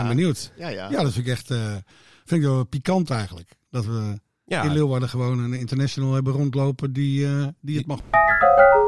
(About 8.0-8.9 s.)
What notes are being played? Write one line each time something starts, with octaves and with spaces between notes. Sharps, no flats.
E5 G#5 D#6 A#6
E6 F6 G#6 A6 B6
C5 C#5 F5 F#5 D#6 E6
C#5 G5 D#6 F6 F#6 B6
G#4 A#5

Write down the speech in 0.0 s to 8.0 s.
ben benieuwd. Ja, ja. Ja, dat vind ik echt eh, vind ik wel pikant eigenlijk. Dat we Ja, in Leeuwarden gewoon een international hebben rondlopen die, eh, die het mag